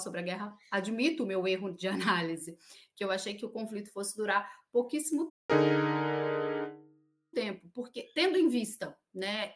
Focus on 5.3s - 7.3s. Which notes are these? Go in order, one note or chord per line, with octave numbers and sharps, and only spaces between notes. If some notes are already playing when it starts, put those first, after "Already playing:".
D3 D#4 G#4 A#4